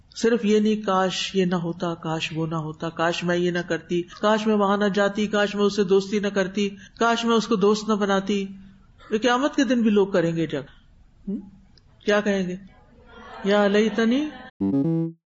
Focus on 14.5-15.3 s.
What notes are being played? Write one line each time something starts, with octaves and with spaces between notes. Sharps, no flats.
G2
C#3
E3